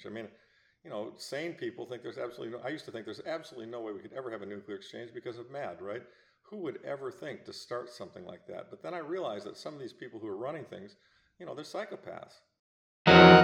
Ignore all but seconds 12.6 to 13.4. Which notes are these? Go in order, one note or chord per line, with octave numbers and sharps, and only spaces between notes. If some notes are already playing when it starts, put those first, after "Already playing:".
F2 E3 F#3 A#4 D#5 F#5